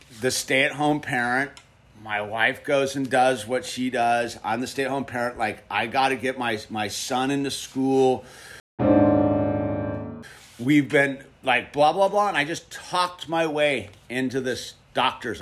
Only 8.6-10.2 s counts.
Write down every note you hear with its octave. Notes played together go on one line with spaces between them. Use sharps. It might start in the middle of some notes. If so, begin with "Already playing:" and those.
D#1 G#2 C#4 D4 C5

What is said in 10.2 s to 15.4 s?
We've been like blah blah blah, and I just talked my way into this doctor's